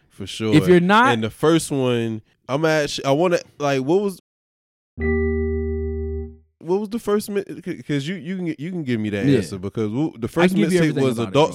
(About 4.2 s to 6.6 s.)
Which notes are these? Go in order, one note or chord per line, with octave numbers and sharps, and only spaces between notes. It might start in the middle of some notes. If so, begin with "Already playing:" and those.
D#2 A#3 G4 B6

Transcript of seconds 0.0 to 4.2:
For sure. If you're not- and the first one, I'm actually, I want to like, what was